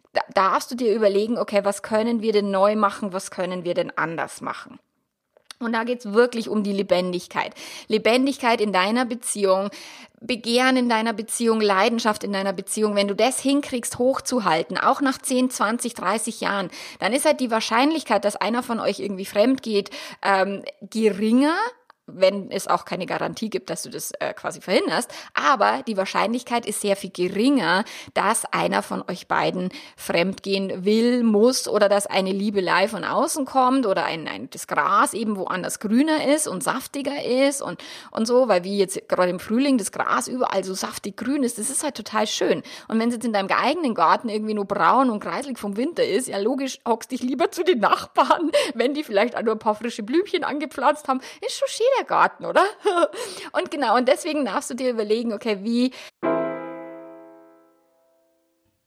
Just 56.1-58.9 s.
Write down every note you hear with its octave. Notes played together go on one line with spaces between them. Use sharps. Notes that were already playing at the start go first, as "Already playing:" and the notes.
E3 C4 E4 G#4 A#4 E5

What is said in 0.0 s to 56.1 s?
darfst du dir überlegen, okay, was können wir denn neu machen, was können wir denn anders machen? Und da geht's wirklich um die Lebendigkeit. Lebendigkeit in deiner Beziehung, Begehren in deiner Beziehung, Leidenschaft in deiner Beziehung. Wenn du das hinkriegst, hochzuhalten, auch nach 10, 20, 30 Jahren, dann ist halt die Wahrscheinlichkeit, dass einer von euch irgendwie fremd geht, ähm, geringer, wenn es auch keine Garantie gibt, dass du das äh, quasi verhinderst. Aber die Wahrscheinlichkeit ist sehr viel geringer, dass einer von euch beiden fremdgehen will, muss oder dass eine Liebelei von außen kommt oder ein, ein das Gras eben woanders grüner ist und saftiger ist und, und so, weil wie jetzt gerade im Frühling das Gras überall so saftig grün ist, das ist halt total schön. Und wenn es jetzt in deinem eigenen Garten irgendwie nur braun und kreislig vom Winter ist, ja logisch, hockst dich lieber zu den Nachbarn, wenn die vielleicht auch nur ein paar frische Blümchen angepflanzt haben, ist schon schön der Garten, oder? Und genau, und deswegen darfst du dir überlegen, okay, wie